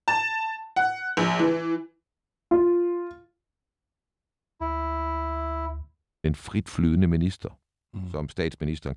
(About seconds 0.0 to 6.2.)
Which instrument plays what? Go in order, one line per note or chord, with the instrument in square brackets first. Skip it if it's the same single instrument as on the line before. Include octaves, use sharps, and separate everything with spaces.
[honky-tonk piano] A5
F#5
A#1
E3
[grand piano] F4
[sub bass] D2 [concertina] E4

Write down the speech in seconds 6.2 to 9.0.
en fritflydende minister, mm. som statsministeren